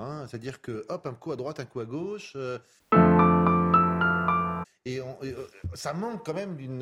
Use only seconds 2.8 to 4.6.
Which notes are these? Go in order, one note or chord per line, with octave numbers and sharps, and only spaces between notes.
F2 D3 F3 A3 E6
D6
D6
E6
F6
D6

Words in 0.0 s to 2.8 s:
hein. C'est-à-dire que, hop, un coup à droite, un coup à gauche, euh,